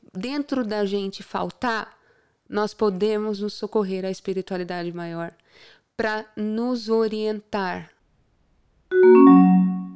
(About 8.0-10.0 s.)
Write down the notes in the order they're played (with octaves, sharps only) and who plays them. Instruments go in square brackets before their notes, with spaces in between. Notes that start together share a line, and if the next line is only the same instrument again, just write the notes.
[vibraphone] F#4
A#3
C#4
F#3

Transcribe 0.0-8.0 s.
dentro da gente faltar, nós podemos nos socorrer à espiritualidade maior para nos orientar